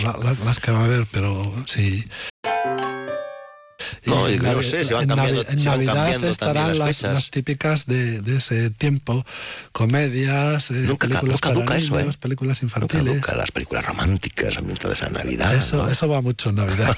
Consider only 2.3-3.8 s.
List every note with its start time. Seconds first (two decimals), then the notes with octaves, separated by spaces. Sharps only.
2.44 A4 B4 F5 G5
2.64 C3
2.78 C#5 G5
3.08 D5